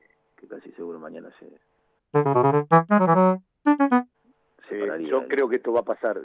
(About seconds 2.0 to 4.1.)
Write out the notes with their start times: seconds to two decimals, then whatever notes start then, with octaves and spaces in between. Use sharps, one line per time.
2.15 D3
2.25 C#3
2.35 B2
2.43 C#3
2.52 D3
2.71 E3
2.91 G#3
2.99 F#3
3.07 E3
3.15 F#3
3.66 D4
3.79 C#4
3.92 B3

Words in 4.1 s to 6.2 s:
se eh, yo creo que esto va a pasar.